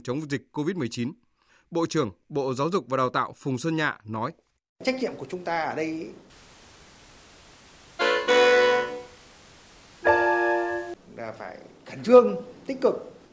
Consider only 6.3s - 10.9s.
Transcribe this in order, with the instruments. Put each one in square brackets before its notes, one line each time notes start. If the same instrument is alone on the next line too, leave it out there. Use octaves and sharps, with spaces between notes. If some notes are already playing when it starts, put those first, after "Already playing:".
[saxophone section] A3 D4 F4 B4 C#5 F5
D2 B3 F#4 B4
[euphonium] F4 [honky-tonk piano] A#4 D5 A5 [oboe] G#5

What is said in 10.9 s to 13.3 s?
là phải khẩn trương, tích cực